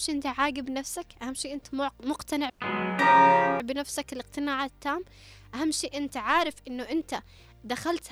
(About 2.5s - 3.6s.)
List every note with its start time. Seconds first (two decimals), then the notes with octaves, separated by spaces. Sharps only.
2.62 F#3 G#3 B3
2.99 C#3 F3 C#4 G4 A#5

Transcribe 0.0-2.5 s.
شيء أنت عاقب نفسك أهم شيء أنت مقتنع